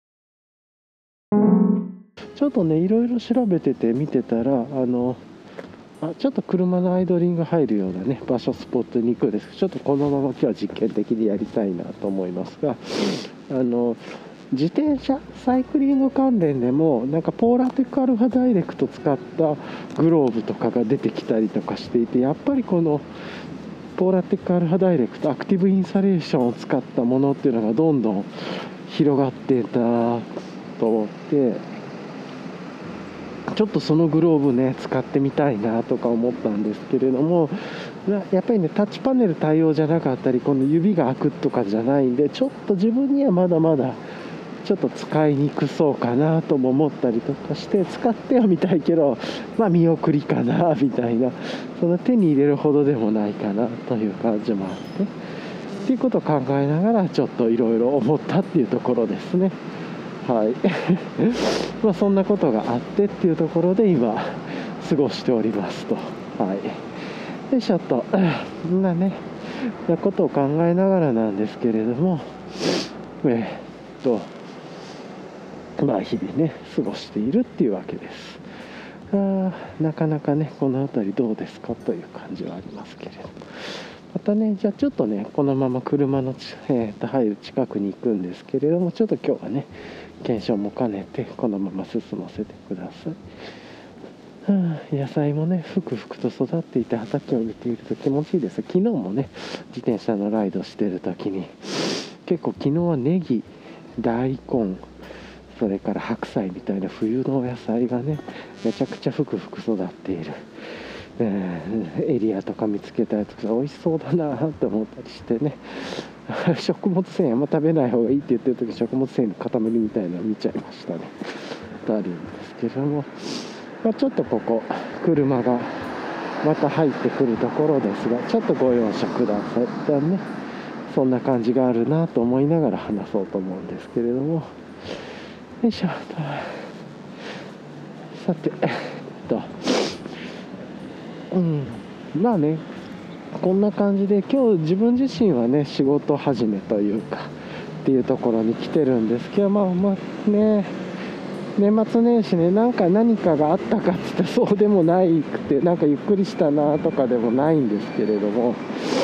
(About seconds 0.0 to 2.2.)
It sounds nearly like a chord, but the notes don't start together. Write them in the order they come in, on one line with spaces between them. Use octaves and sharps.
G#3 B3 A3 F#3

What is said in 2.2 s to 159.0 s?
ちょっとねいろいろ調べてて見てたらあのあちょっと車のアイドリング入るようなね場所スポットに行くんです。けどちょっとこのまま今日は実験的にやりたいなと思いますがあの自転車サイクリング関連でもなんかポーラテックアルファダイレクト使ったグローブとかが出てきたりとかしていてやっぱりこのポーラテックアルファダイレクトアクティブインサレーションを使ったものっていうのがどんどん広がってたと思ってちょっとそのグローブね使ってみたいなとか思ったんですけれどもやっぱりねタッチパネル対応じゃなかったりこの指が開くとかじゃないんでちょっと自分にはまだまだちょっと使いにくそうかなとも思ったりとかして使ってはみたいけどまあ見送りかなみたいなその手に入れるほどでもないかなという感じもあってっていうことを考えながらちょっといろいろ思ったっていうところですね。はい。まあそんなことがあってっていうところで今過ごしておりますと。はい。でちょっとそんなねなことを考えながらなんですけれどもえっとまあ日々ね過ごしているっていうわけです。あなかなかねこの辺りどうですかという感じはありますけれどまたねじゃあちょっとねこのまま車の、えー、と入る近くに行くんですけれどもちょっと今日はね検証も兼ねてこのまま進ませてください、はあ、野菜もねふくふくと育っていて畑を見ていると気持ちいいです。昨日もね自転車のライドしてる時に結構昨日はネギ大根それから白菜みたいな冬のお野菜がねめちゃくちゃふくふく育っている、えー、エリアとか見つけたやつが美味しそうだなって思ったりしてね。食物繊維あんま食べない方がいいって言ってる時食物繊維の塊みたいなの見ちゃいましたね。とあるんですけども、まあ、ちょっとここ車がまた入ってくるところですがちょっとご容赦ください一旦ね。そんな感じがあるなと思いながら話そうと思うんですけれども。よいしょ。さてえっと。うん。まあね。こんな感じで今日自分自身はね仕事始めというかっていうところに来てるんですけどまあまあね年末年始ねなんか何かがあったかっつってそうでもないくてなんかゆっくりしたなとかでもないんですけれども